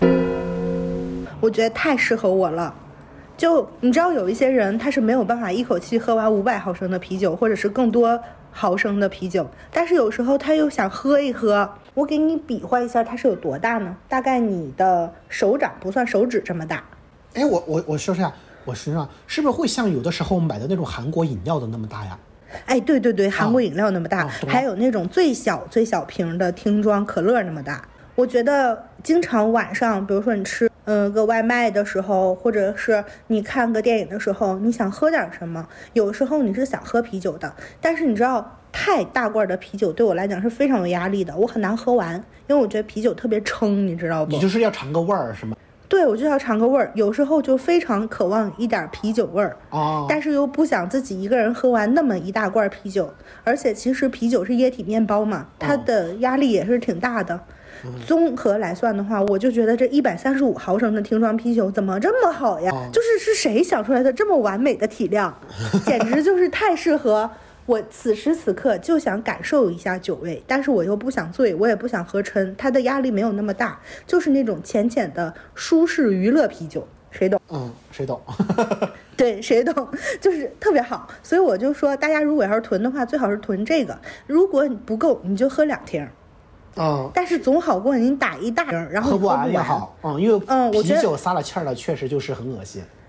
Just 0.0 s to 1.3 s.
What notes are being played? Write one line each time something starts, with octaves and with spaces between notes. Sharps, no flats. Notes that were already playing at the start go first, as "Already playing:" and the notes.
F3 C4 F#4 A#4 C5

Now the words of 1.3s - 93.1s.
我觉得太适合我了。就你知道有一些人他是没有办法一口气喝完五百毫升的啤酒，或者是更多毫升的啤酒，但是有时候他又想喝一喝。我给你比划一下，它是有多大呢？大概你的手掌不算手指这么大。哎，我我我说一下，我实际上是不是会像有的时候买的那种韩国饮料的那么大呀？哎，对对对，韩国饮料那么大，还有那种最小最小瓶的听装可乐那么大。我觉得经常晚上，比如说你吃嗯、呃个外卖的时候，或者是你看个电影的时候，你想喝点什么，有时候你是想喝啤酒的，但是你知道。太大罐的啤酒对我来讲是非常有压力的，我很难喝完，因为我觉得啤酒特别撑，你知道不？你就是要尝个味儿是吗？对我就要尝个味儿，有时候就非常渴望一点啤酒味儿。哦，但是又不想自己一个人喝完那么一大罐啤酒，而且其实啤酒是液体面包嘛，它的压力也是挺大的。综合来算的话，我就觉得这一百三十五毫升的听装啤酒怎么这么好呀？哦就是是谁想出来的这么完美的体量，简直就是太适合。我此时此刻就想感受一下酒味，但是我又不想醉，我也不想喝撑，它的压力没有那么大，就是那种浅浅的舒适娱乐啤酒，谁懂？嗯，谁懂？对，谁懂，就是特别好。所以我就说，大家如果要是囤的话，最好是囤这个。如果你不够，你就喝两瓶儿，嗯，但是总好过你打一大瓶儿，然后喝不你完完也好，嗯，因为嗯我觉得啤酒撒了气儿了，确实就是很恶心。